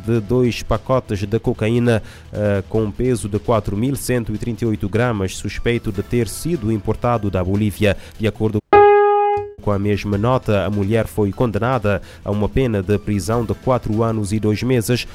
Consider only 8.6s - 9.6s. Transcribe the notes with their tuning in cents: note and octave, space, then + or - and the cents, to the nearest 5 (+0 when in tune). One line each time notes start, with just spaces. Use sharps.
G#4 -20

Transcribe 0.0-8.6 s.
de dois pacotes de cocaína uh, com peso de 4.138 gramas, suspeito de ter sido importado da Bolívia. De acordo